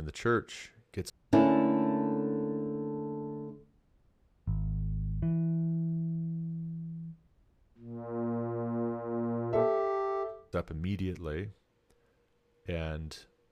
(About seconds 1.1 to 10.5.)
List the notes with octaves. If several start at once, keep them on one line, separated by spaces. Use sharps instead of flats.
D3 A3 A#3 C#4 D4 E4
G#1
E3
A#2
G4 A4 E5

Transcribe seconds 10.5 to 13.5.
up immediately and